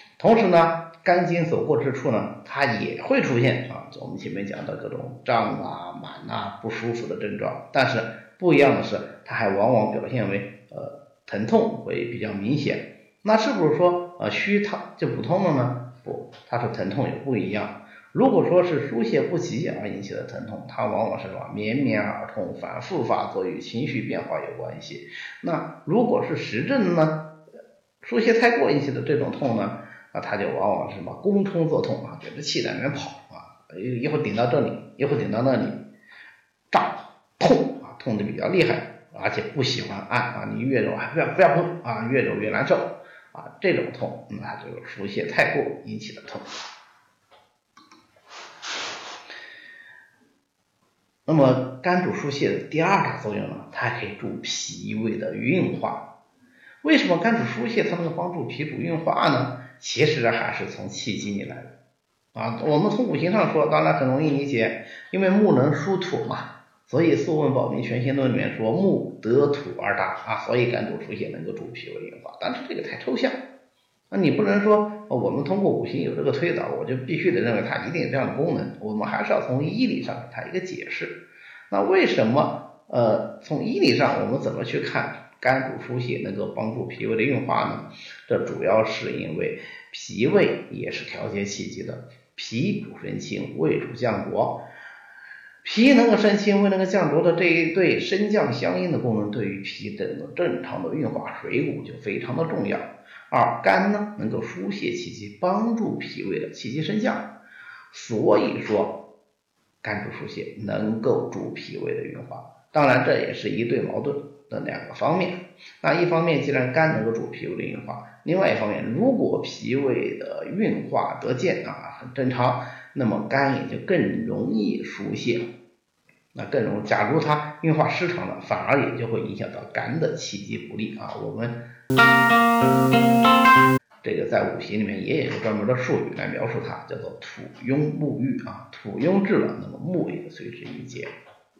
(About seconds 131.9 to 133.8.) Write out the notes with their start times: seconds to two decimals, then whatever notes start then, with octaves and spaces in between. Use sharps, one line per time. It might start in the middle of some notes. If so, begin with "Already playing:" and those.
Already playing: C3
131.98 A#3 A#4
132.30 A#3
132.62 C3
132.93 A#3
133.25 C4 A4
133.45 C5
133.56 C3